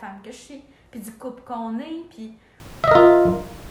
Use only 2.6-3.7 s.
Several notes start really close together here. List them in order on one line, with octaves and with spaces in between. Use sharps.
E5 D#5 A#4 F4